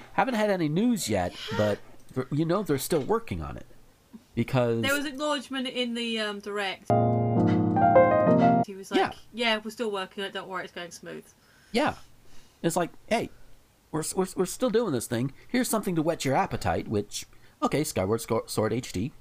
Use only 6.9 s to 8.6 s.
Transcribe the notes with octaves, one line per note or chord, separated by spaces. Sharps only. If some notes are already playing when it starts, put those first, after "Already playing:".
Already playing: A#2 G#3 D#5 F5 G5
G#2 F3 A#3
G5
F5
C5
D#5
C3 F3 A#3 D#5
F5